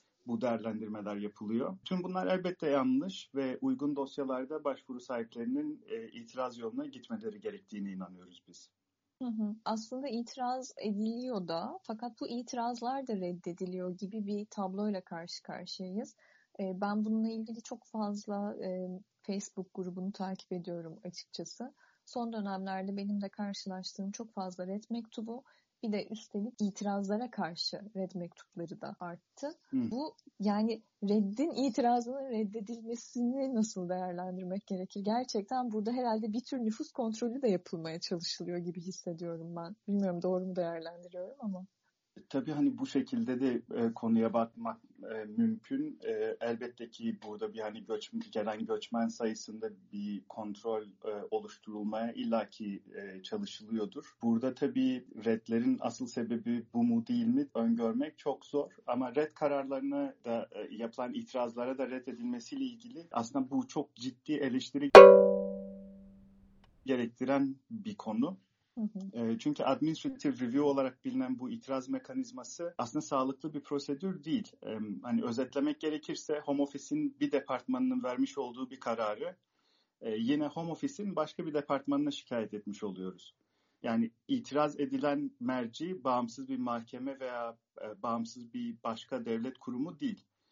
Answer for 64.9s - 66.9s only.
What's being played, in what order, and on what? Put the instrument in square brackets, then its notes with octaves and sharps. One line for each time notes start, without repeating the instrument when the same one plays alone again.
[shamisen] G3 B4 C#5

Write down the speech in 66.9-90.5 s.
gerektiren bir konu. Hı Çünkü administrative review olarak bilinen bu itiraz mekanizması aslında sağlıklı bir prosedür değil. Hani özetlemek gerekirse Home Office'in bir departmanının vermiş olduğu bir kararı yine Home Office'in başka bir departmanına şikayet etmiş oluyoruz. Yani itiraz edilen merci bağımsız bir mahkeme veya bağımsız bir başka devlet kurumu değil.